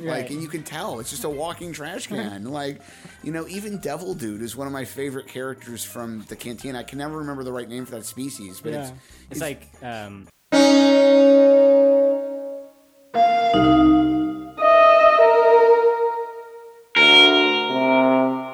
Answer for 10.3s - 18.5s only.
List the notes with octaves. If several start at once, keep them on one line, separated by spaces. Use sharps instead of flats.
C#4 D#4
A#3 F5
C2 C3 D#4
D#5 E5
A#4
D2 A#4
C3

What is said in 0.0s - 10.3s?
Right. Like, and you can tell it's just a walking trash can. like, you know, even Devil Dude is one of my favorite characters from the Cantina. I can never remember the right name for that species, but yeah. it's It's, like um,